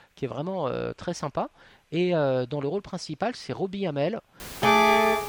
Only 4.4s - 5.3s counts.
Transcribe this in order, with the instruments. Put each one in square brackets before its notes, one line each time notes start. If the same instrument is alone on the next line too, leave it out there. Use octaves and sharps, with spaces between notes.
[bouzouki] A3 [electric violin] G#4 D6